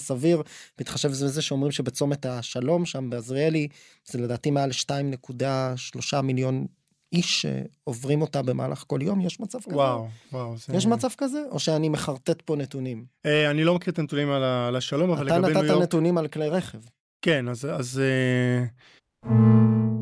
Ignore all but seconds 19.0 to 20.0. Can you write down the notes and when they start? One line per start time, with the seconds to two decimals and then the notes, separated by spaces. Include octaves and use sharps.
19.24 A#2 A3